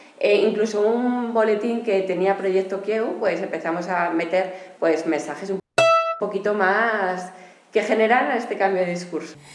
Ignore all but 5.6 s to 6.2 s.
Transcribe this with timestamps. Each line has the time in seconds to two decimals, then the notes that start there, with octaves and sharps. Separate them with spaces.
5.78 E5